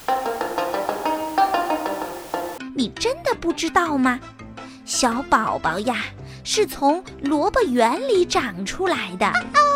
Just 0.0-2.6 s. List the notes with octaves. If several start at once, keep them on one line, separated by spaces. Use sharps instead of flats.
C4
A#3
F3
F3
G3
G#3
D#4
G4
F4
D#4
G3
F3
F3